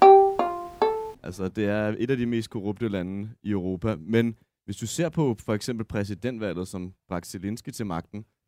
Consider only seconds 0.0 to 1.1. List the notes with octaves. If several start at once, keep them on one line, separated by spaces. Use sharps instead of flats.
G4
F4
A4